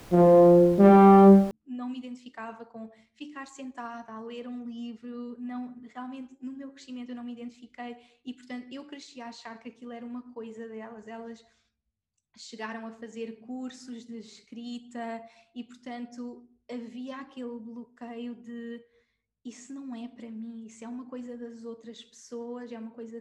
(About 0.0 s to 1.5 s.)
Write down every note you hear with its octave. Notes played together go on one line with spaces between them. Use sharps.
F3
G3